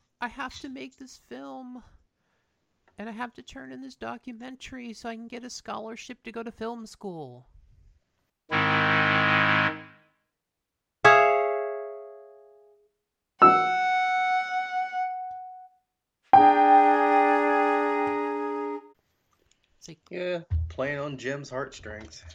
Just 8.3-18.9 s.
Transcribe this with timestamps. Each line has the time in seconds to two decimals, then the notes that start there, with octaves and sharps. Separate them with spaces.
8.51 G#2 D#3 G#3 C4 E4
11.04 G#4 C#5 E5 F5
13.42 F#5 E6
16.33 D4 G#4 G5 A#5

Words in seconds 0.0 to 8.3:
I have to make this film. And I have to turn in this documentary so I can get a scholarship to go to film school.